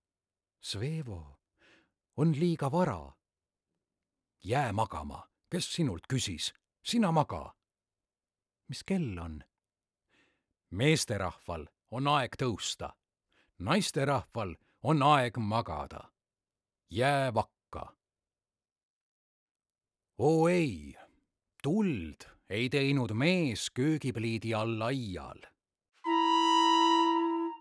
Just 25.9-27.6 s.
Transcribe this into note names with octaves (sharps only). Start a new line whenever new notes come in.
E4 A#5 B5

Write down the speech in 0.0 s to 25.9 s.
Svevo, on liiga vara. jää magama, kes sinult küsis, sina maga. mis kell on? meesterahval on aeg tõusta, naisterahval on aeg magada. jää vakka. oo ei tuld ei teinud mees köögipliidi all aial.